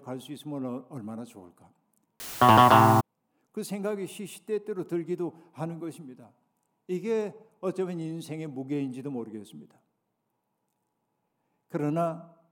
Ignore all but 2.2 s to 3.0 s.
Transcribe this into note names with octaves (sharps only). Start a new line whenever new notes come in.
B2
A2
B2
A2 C3